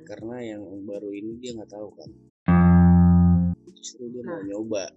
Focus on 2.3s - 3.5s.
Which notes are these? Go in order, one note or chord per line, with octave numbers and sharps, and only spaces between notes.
F2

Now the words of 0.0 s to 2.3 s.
Karena yang baru ini dia nggak tahu kan.